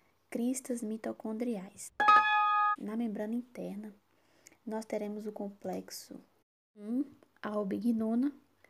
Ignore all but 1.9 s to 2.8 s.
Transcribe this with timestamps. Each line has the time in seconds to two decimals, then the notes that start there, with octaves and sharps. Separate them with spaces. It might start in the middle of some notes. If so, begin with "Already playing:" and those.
2.00 G#5
2.08 D#6
2.16 G#5